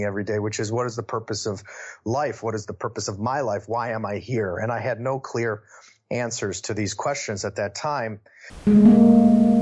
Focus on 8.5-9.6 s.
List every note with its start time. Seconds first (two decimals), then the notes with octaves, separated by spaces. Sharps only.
8.67 G#3
8.76 A3
8.85 A#3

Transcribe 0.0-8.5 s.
every day, which is what is the purpose of life? What is the purpose of my life? Why am I here? And I had no clear answers to these questions at that time.